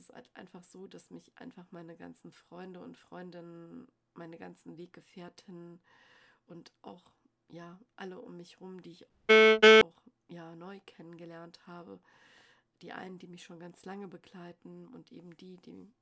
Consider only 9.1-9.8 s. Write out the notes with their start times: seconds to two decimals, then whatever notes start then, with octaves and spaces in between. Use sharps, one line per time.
9.29 A3
9.63 A3